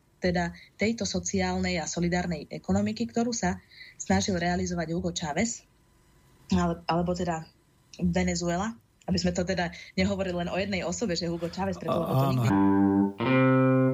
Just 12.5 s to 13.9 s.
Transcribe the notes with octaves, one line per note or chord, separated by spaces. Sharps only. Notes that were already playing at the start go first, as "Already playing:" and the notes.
Already playing: G2
A#2
C3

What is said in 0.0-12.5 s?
teda tejto sociálnej a solidárnej ekonomiky, ktorú sa snažil realizovať Hugo Chávez, alebo teda Venezuela, aby sme to teda nehovorili len o jednej osobe, že Hugo Chávez, preto to nikdy